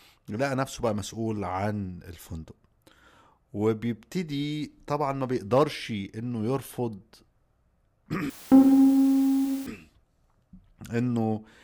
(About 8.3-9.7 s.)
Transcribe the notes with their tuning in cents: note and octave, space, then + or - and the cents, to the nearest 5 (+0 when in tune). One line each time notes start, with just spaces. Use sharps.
C#4 -45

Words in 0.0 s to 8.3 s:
لقى نفسه بقى مسؤول عن الفندق. وبيبتدي طبعا ما بيقدرش إنه يرفض